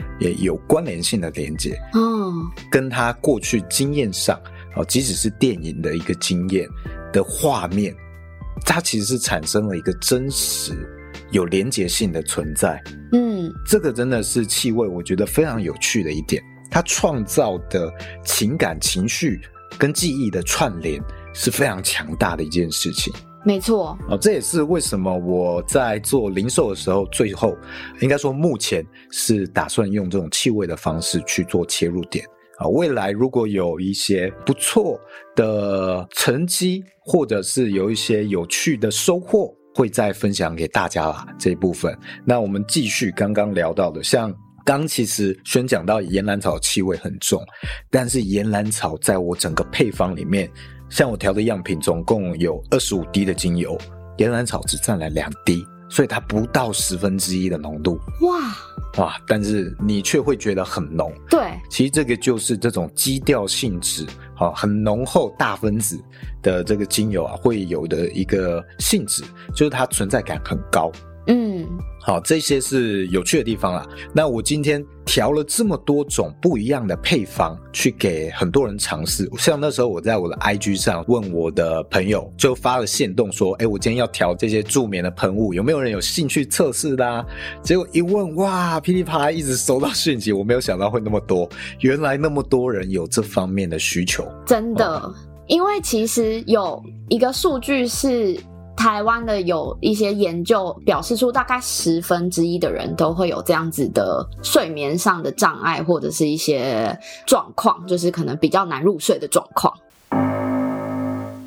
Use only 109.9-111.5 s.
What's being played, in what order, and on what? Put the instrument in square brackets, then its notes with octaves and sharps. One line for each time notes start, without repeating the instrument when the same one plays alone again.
[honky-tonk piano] G#1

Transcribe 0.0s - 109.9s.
也有关联性的连接，哦，跟他过去经验上，哦，即使是电影的一个经验的画面。它其实是产生了一个真实、有连结性的存在。嗯，这个真的是气味，我觉得非常有趣的一点。它创造的情感、情绪跟记忆的串联是非常强大的一件事情。没错，哦，这也是为什么我在做零售的时候，最后应该说目前是打算用这种气味的方式去做切入点。啊，未来如果有一些不错的成绩，或者是有一些有趣的收获，会再分享给大家啦。这一部分，那我们继续刚刚聊到的，像刚其实宣讲到岩兰草气味很重，但是岩兰草在我整个配方里面，像我调的样品总共有二十五滴的精油，岩兰草只占了两滴。所以它不到十分之一的浓度，哇哇！但是你却会觉得很浓。对，其实这个就是这种基调性质，好，很浓厚大分子的这个精油啊，会有的一个性质，就是它存在感很高。嗯，好，这些是有趣的地方啦。那我今天调了这么多种不一样的配方，去给很多人尝试。像那时候我在我的 IG 上问我的朋友，就发了线动说：“哎，我今天要调这些助眠的喷雾，有没有人有兴趣测试的啊？” 结果一问，哇，噼里啪啦一直收到讯息，我没有想到会那么多，原来那么多人有这方面的需求。真的，嗯，因为其实有一个数据是。台湾的有一些研究表示出，大概十分之一的人都会有这样子的睡眠上的障碍，或者是一些状况，就是可能比较难入睡的状况。